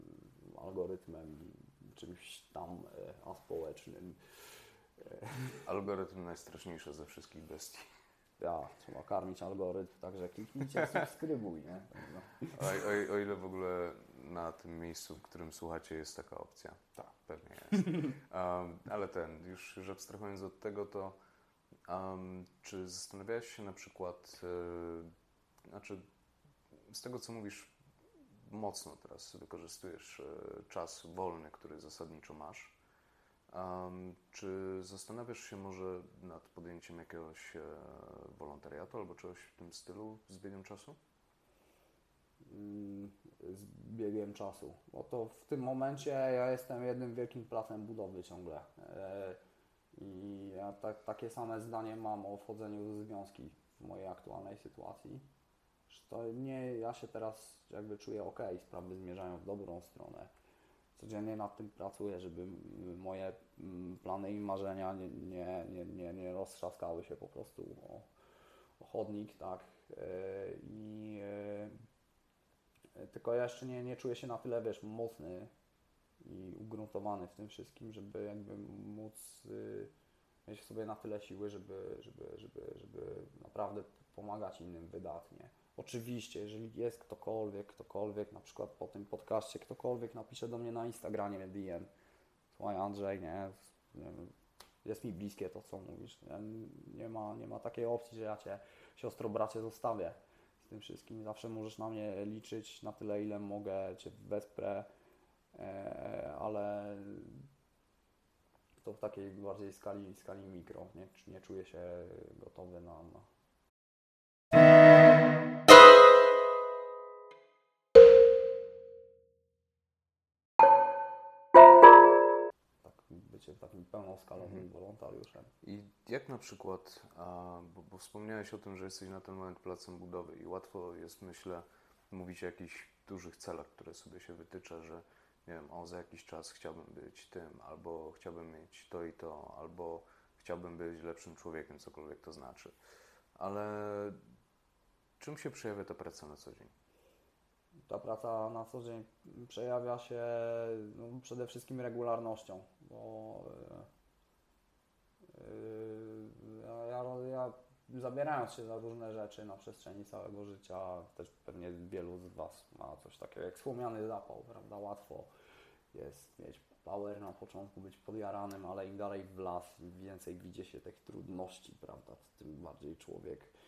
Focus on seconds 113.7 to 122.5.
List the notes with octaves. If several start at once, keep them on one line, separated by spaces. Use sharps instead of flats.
D#3 B3 E5
G#4 B4 C5 D#5 E5
A#4 C5
C#5 A5
F4 C5 E5 A#5
F4 G#4 A#4 D5 A#5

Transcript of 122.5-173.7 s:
tak bycie takim pełnoskalowym Mhm. wolontariuszem. I jak na przykład, a, bo, bo wspomniałeś o tym, że jesteś na ten moment placem budowy i łatwo jest, myślę, mówić o jakichś dużych celach, które sobie się wytycza, że nie wiem, o za jakiś czas chciałbym być tym, albo chciałbym mieć to i to, albo chciałbym być lepszym człowiekiem, cokolwiek to znaczy. Ale czym się przejawia ta praca na co dzień? Ta praca na co dzień przejawia się no, przede wszystkim regularnością, bo yy, ja, ja, ja zabierając się za różne rzeczy na przestrzeni całego życia, też pewnie wielu z Was ma coś takiego jak wspomniany zapał, prawda? Łatwo jest mieć power na początku, być podjaranym, ale im dalej w las, im więcej widzi się tych trudności, prawda? Tym bardziej człowiek